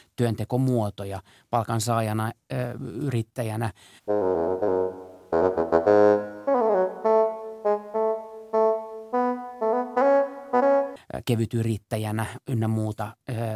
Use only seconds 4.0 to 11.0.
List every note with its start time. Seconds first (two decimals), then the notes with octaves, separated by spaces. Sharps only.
4.08 G#2
4.21 F#2
4.35 E2
4.47 F#2
4.61 G#2
4.68 F#2
5.32 E2
5.42 F#2
5.57 E2
5.72 E2
5.86 G#2
6.47 C#4
6.55 B3
6.61 A3
6.68 G#3
6.75 F#3
7.05 A3
7.65 G#3
7.94 A3
8.53 A3
9.13 B3
9.61 A3
9.73 B3
9.97 B3
10.02 C#4
10.53 B3
10.62 C#4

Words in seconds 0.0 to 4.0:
työntekomuotoja palkansaajana, yrittäjänä,